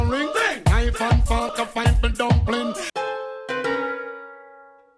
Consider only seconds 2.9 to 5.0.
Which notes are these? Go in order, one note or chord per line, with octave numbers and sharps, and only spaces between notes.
A4 C5 G#5
C4 B4
C#4 A#4 B4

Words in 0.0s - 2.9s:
ring, knife and fork a fight for dumpling.